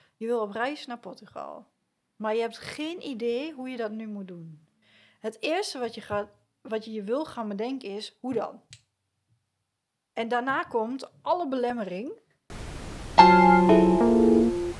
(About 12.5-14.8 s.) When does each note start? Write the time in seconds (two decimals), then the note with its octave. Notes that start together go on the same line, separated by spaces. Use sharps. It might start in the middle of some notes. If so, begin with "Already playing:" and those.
13.19 F#3 F4 C5 G#5 A5 F6 C7
13.69 E4 G#4 A4
14.01 A#3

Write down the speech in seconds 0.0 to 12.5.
Je wil op reis naar Portugal. Maar je hebt geen idee hoe je dat nu moet doen. Het eerste wat je, gaat, wat je je wil gaan bedenken is, hoe dan? En daarna komt alle belemmering,